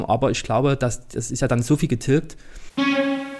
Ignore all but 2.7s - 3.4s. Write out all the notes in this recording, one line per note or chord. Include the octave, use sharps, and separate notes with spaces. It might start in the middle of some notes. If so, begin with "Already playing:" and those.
C#4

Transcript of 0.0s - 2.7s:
Aber ich glaube, dass das ist ja dann so viel getilgt.